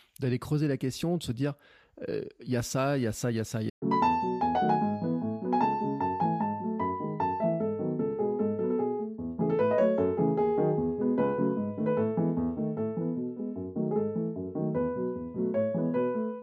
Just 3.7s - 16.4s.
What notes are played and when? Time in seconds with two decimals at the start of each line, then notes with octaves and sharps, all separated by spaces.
3.82 C#3 F#3 A3
3.91 B5
4.01 E2 A5
4.22 B2 F#3
4.41 E2 G#5
4.55 F#5
4.61 D#3 F#3 A3
4.69 G#5
4.81 G#2
5.02 E3 B3
5.21 A2
5.42 F#3 B3
5.53 G#5
5.61 C#2 A5
5.81 C#3 G#3
6.00 F#2 A5
6.20 E3 A3 G#5
6.40 G#2 A5
6.60 F#3 A3
6.79 F#2 B5
7.00 D#3 G#3
7.20 F#2 A5
7.40 E3 A3 E5
7.60 G#2 A4
7.79 D#3 F#3 B3
7.99 C#2 A4
8.19 B2 G#3 B3 G#4
8.39 G#2 A4
8.59 F#3 A4
8.63 B3
8.70 A4
8.79 B2 G#4
8.99 A3
9.18 E2
9.38 C#3 E3 A3 G#4
9.50 A4
9.59 A2 B4
9.71 D#5
9.78 F#3 A3 C#5
9.98 F#2 A4
10.17 C#3 E3 A3 G#4
10.37 D#2 G#4
10.58 D#3 F#3
10.77 E2
10.98 B2 G#3 B3
11.18 C#2 B4
11.38 C#3 F#3 A3
11.57 G#2
11.77 D#3 A3
11.86 B4
11.97 A2 A4
12.17 E3 G#3 B3
12.37 E2
12.56 D#3 A3
12.77 A2 A4
12.97 E3 B3
13.16 B2
13.36 G#3 B3
13.56 F#2
13.76 D#3 F#3 A3
13.91 G#4
13.95 G#2 A4
14.15 E3 A3
14.36 F#2
14.55 D#3 F#3 A3
14.75 E2 B4
14.96 B2 F#3
15.15 E2
15.34 B2 F#3 A3
15.54 A2 C#5
15.74 E3 G#3 B3
15.94 B2 B4
16.14 A3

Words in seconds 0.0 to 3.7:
d'aller creuser la question de se dire il euh, y a ça il y a ça il y a ça il y